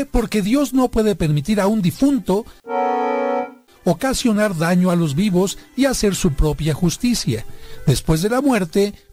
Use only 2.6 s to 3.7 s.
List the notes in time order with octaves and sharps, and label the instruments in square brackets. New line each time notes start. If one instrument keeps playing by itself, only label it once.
[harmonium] B3 C#4 A4 A#4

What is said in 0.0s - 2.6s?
Porque Dios no puede permitir a un difunto